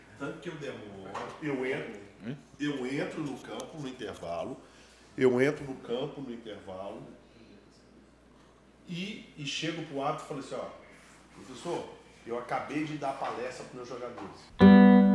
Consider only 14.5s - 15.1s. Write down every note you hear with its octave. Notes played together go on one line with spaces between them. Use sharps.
G3 B3